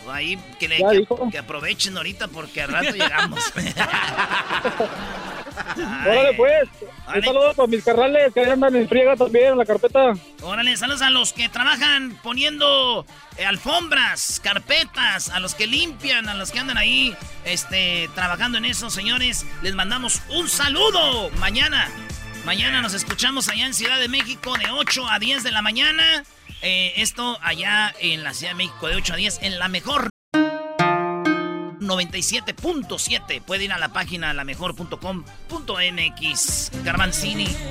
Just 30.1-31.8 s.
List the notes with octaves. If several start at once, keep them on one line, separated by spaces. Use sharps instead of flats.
D#4
F3
D#4